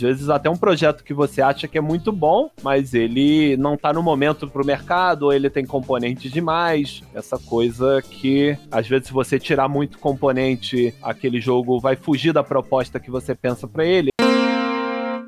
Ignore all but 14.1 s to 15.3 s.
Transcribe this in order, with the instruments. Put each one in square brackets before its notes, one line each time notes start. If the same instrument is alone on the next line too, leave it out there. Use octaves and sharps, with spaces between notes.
[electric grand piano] A#3 C4